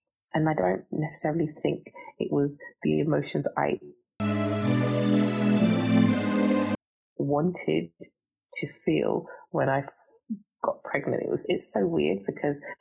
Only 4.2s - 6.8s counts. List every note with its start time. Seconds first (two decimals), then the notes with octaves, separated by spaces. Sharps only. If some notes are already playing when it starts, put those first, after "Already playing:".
Already playing: G#2 G#3 D4 E5 E6
4.59 B2 G#3 B3 D4 D5 D6
5.07 B2 G#3 B3 D4 E5 E6
5.54 A2 F3 A3 C4 D5 D6
6.01 G#2 G#3 B3 D4 C5 C6